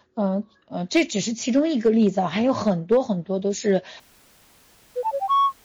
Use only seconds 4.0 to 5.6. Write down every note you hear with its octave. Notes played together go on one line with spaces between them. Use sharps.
B4
A5
C#5
G5
C#6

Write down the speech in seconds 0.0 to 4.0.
嗯嗯，这只是其中一个例子啊，还有很多很多都是